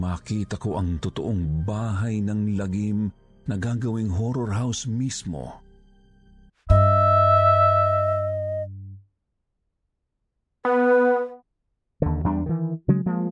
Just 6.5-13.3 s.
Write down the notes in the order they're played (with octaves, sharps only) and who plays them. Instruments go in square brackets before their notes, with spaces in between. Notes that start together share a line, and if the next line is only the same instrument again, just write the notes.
[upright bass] G2 [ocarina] D#5 [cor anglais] E5
[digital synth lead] B3 [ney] B4
[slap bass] D#2 D3
E2 G3 D4
D#3 E3
C#3 F#3 G#3
F3 G#3 A#3